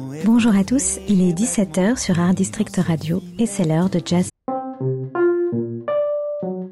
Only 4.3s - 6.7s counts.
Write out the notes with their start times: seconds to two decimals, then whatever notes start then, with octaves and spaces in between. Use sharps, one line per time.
4.48 C4
4.81 C3
5.15 F4
5.52 A#2
5.88 D5
6.43 F#3